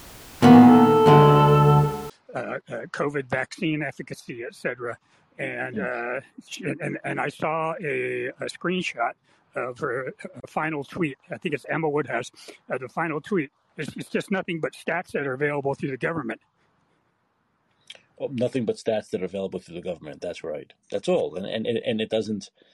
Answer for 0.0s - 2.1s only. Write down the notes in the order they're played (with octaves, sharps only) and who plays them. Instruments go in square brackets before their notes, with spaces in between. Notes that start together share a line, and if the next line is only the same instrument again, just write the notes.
[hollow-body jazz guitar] A#2 D#3 B3 [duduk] E3
[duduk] A4
[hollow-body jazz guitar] D2 D3 G#3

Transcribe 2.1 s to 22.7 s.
uh, COVID vaccine efficacy, etc. And, and and I saw a, a screenshot of her final tweet. I think it's Emma Woodhouse. the final tweet. It's, it's just nothing but stats that are available through the government nothing but stats that are available through the government. That's right. That's all. And, and, and it doesn't,